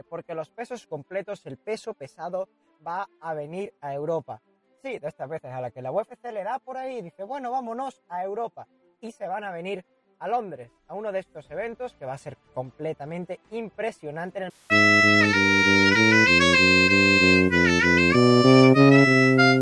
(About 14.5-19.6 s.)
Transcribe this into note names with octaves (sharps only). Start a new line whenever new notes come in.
G#2 E5
G#2
A4
G2 A#4
G2
B4
A2 A#4
B4
F2 C5
C#5
F#2 C5
G2 C5
F#2
F2 B4
A4
F2 B4
C5
B2 D5
C3
C#3 D#5
E5
C3
F5